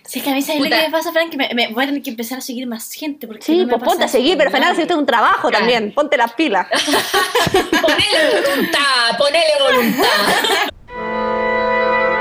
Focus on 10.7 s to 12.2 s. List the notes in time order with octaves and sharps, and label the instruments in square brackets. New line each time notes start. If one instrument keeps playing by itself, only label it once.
[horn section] A2 F3 A3 [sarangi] B4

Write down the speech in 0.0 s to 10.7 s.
Si es que a mí ¿sabes lo que me pasa, Frank, que me, me voy a tener que empezar a seguir más gente. Porque Sí, no me pues ponte a seguir, pero Fernanda, si esto es un trabajo Claro. también, ponte las pilas. Ponele voluntad, ponele voluntad.